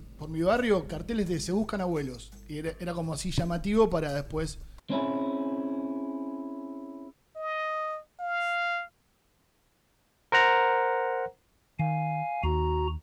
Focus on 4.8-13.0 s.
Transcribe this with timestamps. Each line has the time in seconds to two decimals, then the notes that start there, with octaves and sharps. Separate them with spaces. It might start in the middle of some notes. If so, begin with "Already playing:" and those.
4.90 C4 C#4 E4 G#4
7.36 D#5
8.19 F5
10.32 A#4 C5 F#5 A#5
11.79 D#3 F5 G#5
12.43 D#2 F#4 A#5